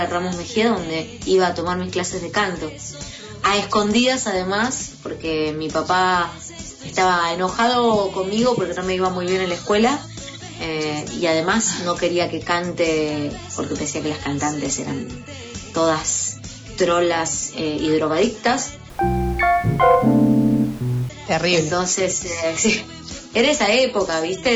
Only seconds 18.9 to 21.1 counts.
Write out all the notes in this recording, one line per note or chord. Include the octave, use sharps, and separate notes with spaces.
B1 F4 G5
F5 C#6 A6 C#7
A1 A#2 C#3
B4 C5 F5 F#5 C6
C3 A3 A#3 C4 D4
B2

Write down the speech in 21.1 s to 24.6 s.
Terrible. Entonces, eh, sí, era esa época, ¿viste?